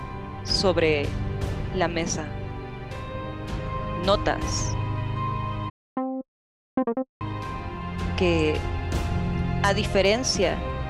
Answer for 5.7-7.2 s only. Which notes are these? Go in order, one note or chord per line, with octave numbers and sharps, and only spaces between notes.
C4
C4
A#3
C4